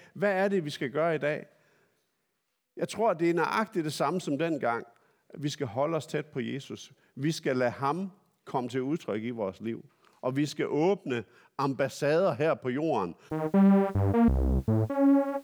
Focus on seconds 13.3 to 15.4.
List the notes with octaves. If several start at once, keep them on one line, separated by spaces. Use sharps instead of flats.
D#3
G3
G2
A#3
C2
A2
C#4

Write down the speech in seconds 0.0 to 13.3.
Hvad er det, vi skal gøre i dag? Jeg tror, det er nøjagtigt det samme som dengang. Vi skal holde os tæt på Jesus. Vi skal lade ham komme til udtryk i vores liv. Og vi skal åbne ambassader her på jorden,